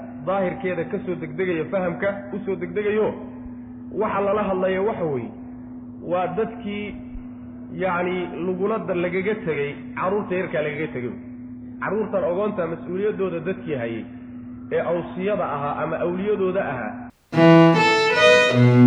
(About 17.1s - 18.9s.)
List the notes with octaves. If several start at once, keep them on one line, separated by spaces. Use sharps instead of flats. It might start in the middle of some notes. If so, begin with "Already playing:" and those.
E3
A4
B4 D#5
B2 B3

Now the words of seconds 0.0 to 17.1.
daahirkeeda ka soo degdegayo fahamka u soo degdegayo waxa lala hadlaya waxa weeye waa dadkii yacni lagulada lagaga tegey carruurta yarkaa lagaga tegey. Carruurtan ogoonta mas'uuliyaddooda dadkii hayay ee awsiyada ahaa ama awliyadooda ahaa